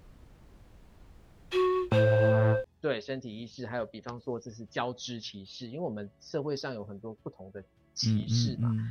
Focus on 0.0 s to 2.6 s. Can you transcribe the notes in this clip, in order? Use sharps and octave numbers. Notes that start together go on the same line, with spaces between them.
F#4
A2 C5